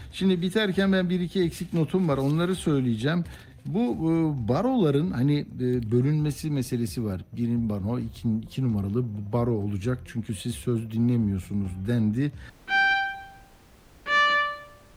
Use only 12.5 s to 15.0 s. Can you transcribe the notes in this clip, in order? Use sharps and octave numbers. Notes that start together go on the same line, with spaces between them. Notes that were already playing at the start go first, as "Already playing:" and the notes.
G5
D5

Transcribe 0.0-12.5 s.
Şimdi biterken ben bir iki eksik notum var. Onları söyleyeceğim. Bu baroların hani bölünmesi meselesi var. Birin baro, iki, iki numaralı baro olacak. Çünkü siz söz dinlemiyorsunuz dendi.